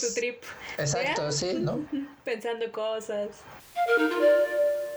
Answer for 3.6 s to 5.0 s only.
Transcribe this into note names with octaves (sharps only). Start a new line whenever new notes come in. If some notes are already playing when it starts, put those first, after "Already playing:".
F5
A#4
D#4
F4
D5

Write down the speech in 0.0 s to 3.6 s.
tu trip. Exacto, sí, ¿no? Pensando cosas.